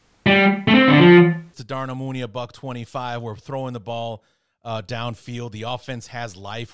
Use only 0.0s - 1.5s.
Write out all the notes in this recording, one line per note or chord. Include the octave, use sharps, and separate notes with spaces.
G3
A3
C4
D3
F3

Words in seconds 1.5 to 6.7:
to Darnell Mooney, a buck 25. We're throwing the ball uh, downfield. The offense has life.